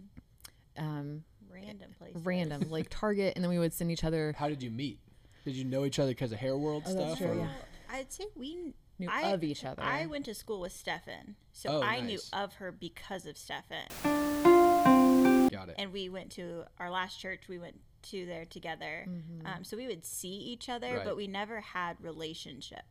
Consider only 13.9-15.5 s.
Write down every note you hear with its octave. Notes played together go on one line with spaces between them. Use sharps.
D4
F4
C4
G4